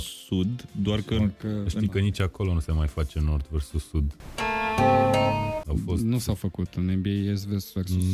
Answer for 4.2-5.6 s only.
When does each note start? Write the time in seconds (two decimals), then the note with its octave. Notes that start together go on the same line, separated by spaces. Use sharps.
4.38 A3 A#3
4.78 G#2 C#3 A#3 C4 G4
5.14 D#4